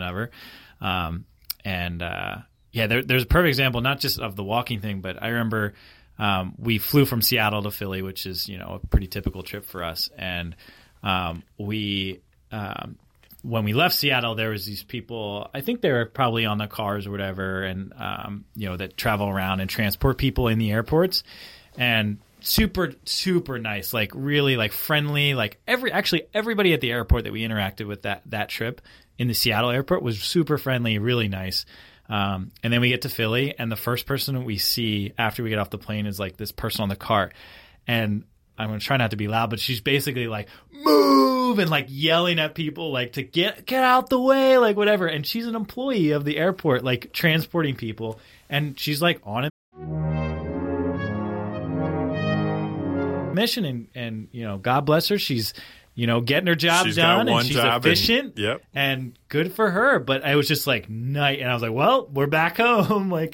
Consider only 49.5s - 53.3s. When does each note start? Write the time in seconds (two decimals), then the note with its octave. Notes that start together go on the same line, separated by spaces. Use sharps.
49.74 D#2 D#3 F#4
50.04 C5
50.32 F2 C#3 F3
50.90 G#2 F3 C#5
51.48 F2 D#3 D#5
51.78 C#5
52.06 G#2 D#3 D#5
52.65 F#2 C#3 F3
52.94 F5